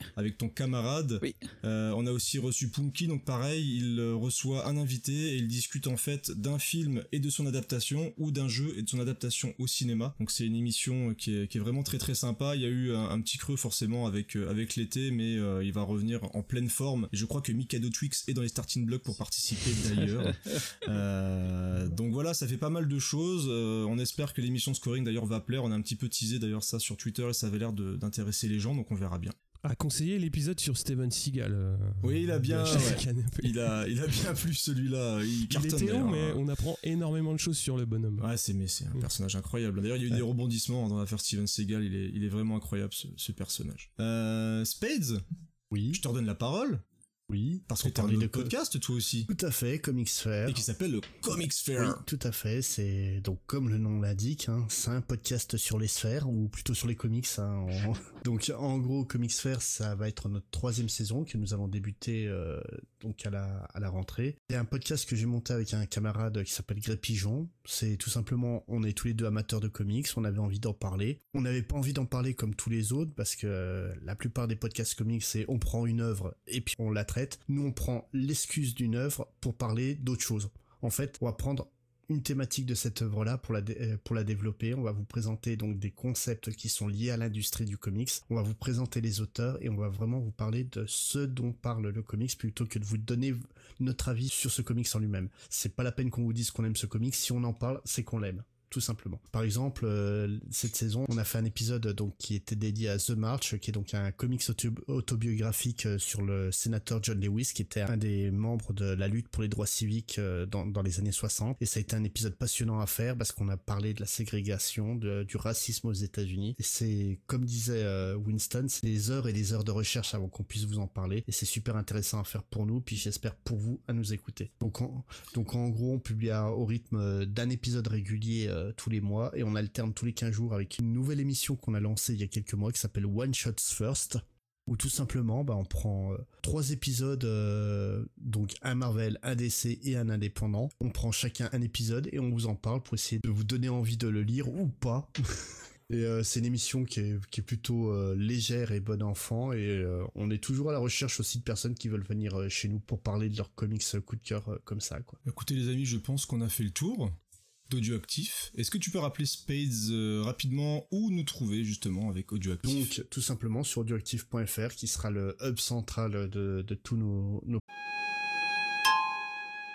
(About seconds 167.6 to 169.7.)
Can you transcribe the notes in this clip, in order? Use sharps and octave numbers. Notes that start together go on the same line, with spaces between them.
G#5
A5 C6 G#6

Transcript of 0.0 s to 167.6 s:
avec ton camarade. Oui. Euh, on a aussi reçu Punky, donc pareil, il reçoit un invité et il discute en fait d'un film et de son adaptation ou d'un jeu et de son adaptation au cinéma. Donc c'est une émission qui est, qui est, vraiment très très sympa. Il y a eu un, petit creux forcément avec euh, avec l'été, mais euh, il va revenir en pleine forme. Et je crois que Mikado Twix est dans les starting blocks pour participer d'ailleurs. euh, donc voilà, ça fait pas mal de choses. Euh, on espère que l'émission de scoring d'ailleurs va plaire. On a un petit peu teasé d'ailleurs ça sur Twitter et ça avait l'air d'intéresser les gens, donc on verra bien a conseillé l'épisode sur Steven Seagal. Euh, oui, il a bien, il a, il a bien plu celui-là. Il, il était long, mais on apprend énormément de choses sur le bonhomme. Ouais, c'est mais c'est un personnage incroyable. D'ailleurs, il y a eu des rebondissements dans l'affaire Steven Seagal. Il est, il est vraiment incroyable ce, ce personnage. Euh, Spades? Oui. Je te redonne la parole. Oui. Parce que t'as un podcast, toi aussi. Tout à fait, Comics Fair. Et qui s'appelle le Comics Fair. Oui, tout à fait. C'est donc comme le nom l'indique, hein, c'est un podcast sur les sphères ou plutôt sur les comics. Hein, donc en gros, Comics Fair, ça va être notre troisième saison que nous avons débuté euh, donc à la à la rentrée. C'est un podcast que j'ai monté avec un camarade qui s'appelle Gré Pigeon. C'est tout simplement, on est tous les deux amateurs de comics. On avait envie d'en parler. On n'avait pas envie d'en parler comme tous les autres parce que euh, la plupart des podcasts comics, c'est on prend une œuvre et puis on la traite nous on prend l'excuse d'une œuvre pour parler d'autre chose. En fait, on va prendre une thématique de cette œuvre-là pour euh, pour la développer. On va vous présenter donc des concepts qui sont liés à l'industrie du comics. On va vous présenter les auteurs et on va vraiment vous parler de ce dont parle le comics plutôt que de vous donner notre avis sur ce comics en lui-même. C'est pas la peine qu'on vous dise qu'on aime ce comics. Si on en parle, c'est qu'on l'aime tout simplement. Par exemple, euh, cette saison, on a fait un épisode donc qui était dédié à The March, qui est donc un comics autobiographique euh, sur le sénateur John Lewis, qui était un des membres de la lutte pour les droits civiques euh, dans, dans les années 60. Et ça a été un épisode passionnant à faire parce qu'on a parlé de la ségrégation, de, du racisme aux États-Unis. Et c'est, comme disait Winston, c'est des heures et des heures de recherche avant qu'on puisse vous en parler. Et c'est super intéressant à faire pour nous, puis j'espère pour vous à nous écouter. Donc en, donc en gros, on publie au rythme d'un épisode régulier euh, tous les mois et on alterne tous les 15 jours avec une nouvelle émission qu'on a lancée il y a quelques mois qui s'appelle One Shots First où tout simplement bah, on prend euh, trois épisodes euh, donc un Marvel, un DC et un indépendant. On prend chacun un épisode et on vous en parle pour essayer de vous donner envie de le lire ou pas. Et c'est une émission qui est, plutôt légère et bonne enfant et on est toujours à la recherche aussi de personnes qui veulent venir chez nous pour parler de leurs comics coup de cœur comme ça quoi. Écoutez les amis, je pense qu'on a fait le tour d'Audioactif. Est-ce que tu peux rappeler Spades euh, rapidement où nous trouver justement avec Audioactif? Donc tout simplement sur audioactif.fr qui sera le hub central de, de tous nos, nos